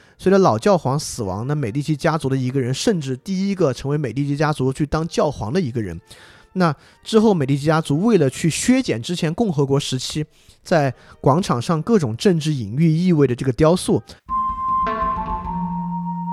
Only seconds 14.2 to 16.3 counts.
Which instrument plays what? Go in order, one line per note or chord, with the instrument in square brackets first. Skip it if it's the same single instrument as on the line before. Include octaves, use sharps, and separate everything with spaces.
[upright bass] A3 [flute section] C6
[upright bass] A3
F#3
F#3
[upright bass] A3 [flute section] C#6
[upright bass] F#3 [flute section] C6
[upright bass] F#3 [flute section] A5
[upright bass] F3
[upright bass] F#3 [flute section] A5
[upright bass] F3 [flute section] A#5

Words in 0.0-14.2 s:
随着老教皇死亡，那美第奇家族的一个人，甚至第一个成为美第奇家族去当教皇的一个人。那之后，美第奇家族为了去削减之前共和国时期在广场上各种政治隐喻意味的这个雕塑，